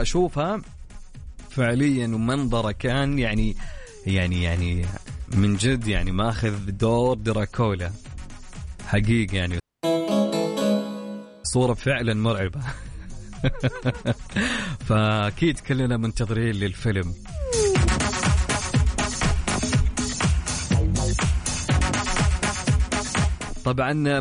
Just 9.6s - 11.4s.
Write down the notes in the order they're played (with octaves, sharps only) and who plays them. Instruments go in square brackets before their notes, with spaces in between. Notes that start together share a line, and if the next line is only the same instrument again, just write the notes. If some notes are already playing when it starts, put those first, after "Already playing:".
[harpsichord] E3 E4
G#3 C#4
E3 A4
G#3 C#4 B4